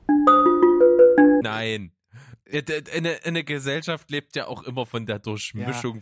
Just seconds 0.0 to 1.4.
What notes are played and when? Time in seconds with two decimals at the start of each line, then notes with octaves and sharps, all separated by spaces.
0.09 D4
0.27 C5 D#6
0.46 F4
0.63 F4
0.81 B4
0.99 B4
1.18 D4